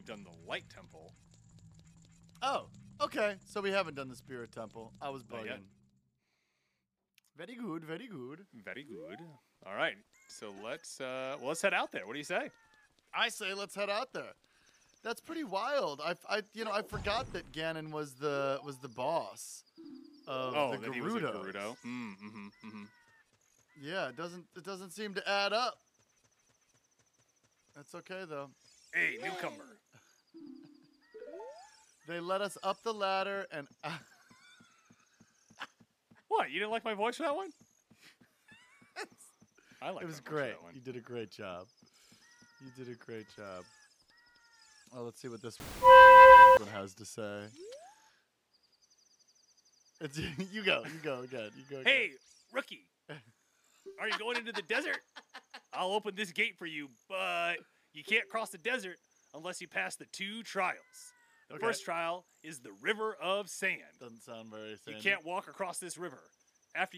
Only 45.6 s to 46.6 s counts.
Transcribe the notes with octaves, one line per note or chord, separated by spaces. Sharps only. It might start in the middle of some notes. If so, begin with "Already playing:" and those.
C5 B5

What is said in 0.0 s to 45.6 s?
done the Light Temple. Oh, okay. So we haven't done the Spirit Temple. I was bugging. Very good, very good. Very good. All right, so let's uh, well, let's head out there. What do you say? I say let's head out there. That's pretty wild. I, I you know, I forgot that Ganon was the was the boss of Oh, the that he was a Gerudo. Mm, mm-hmm, mm-hmm. Yeah, it doesn't it doesn't seem to add up. That's okay though. Hey, newcomer. They let us up the ladder and What? You didn't like my voice for that one? I like It was great. You did a great job. You did a great job. Oh, let's see what this